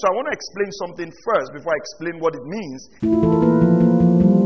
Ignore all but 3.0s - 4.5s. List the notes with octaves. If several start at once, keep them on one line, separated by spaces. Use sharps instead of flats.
A3 E4
F4
E3 A4
A#4
A#3 B4
F3
A#3
F3
G3